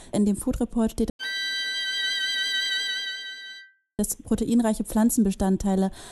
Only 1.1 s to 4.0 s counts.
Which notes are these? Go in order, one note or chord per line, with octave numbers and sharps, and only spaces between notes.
G6 B6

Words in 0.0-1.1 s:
In dem Food Report steht,